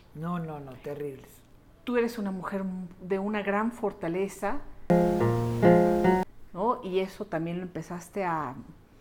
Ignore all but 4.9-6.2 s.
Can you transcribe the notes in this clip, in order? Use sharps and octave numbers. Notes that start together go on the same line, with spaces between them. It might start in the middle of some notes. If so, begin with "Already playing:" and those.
Already playing: F3 G#3
A#2
F3 G#3
F#3